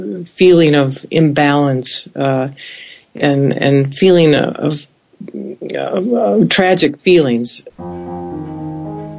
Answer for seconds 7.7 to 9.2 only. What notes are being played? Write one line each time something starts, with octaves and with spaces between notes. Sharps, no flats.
F2
F2
D#3
D#3
G#3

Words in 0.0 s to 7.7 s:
feeling of imbalance, uh, and and feeling of, of tragic feelings.